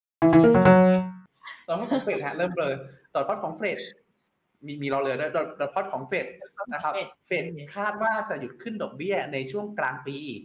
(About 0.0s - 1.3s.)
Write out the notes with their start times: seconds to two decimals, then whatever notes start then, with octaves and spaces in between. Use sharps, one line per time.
0.22 E3
0.33 E3
0.44 A#3
0.55 F#3
0.65 F#3